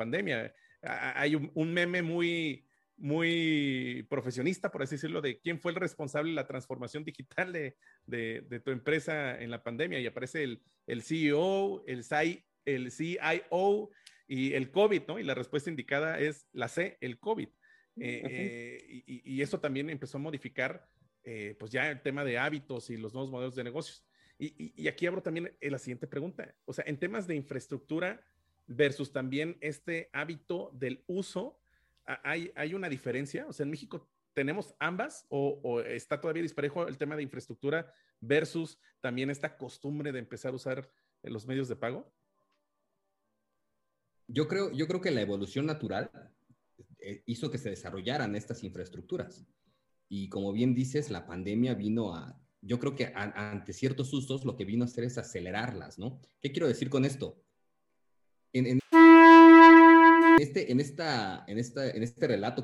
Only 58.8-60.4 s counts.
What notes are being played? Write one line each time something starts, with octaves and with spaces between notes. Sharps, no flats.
E4
E4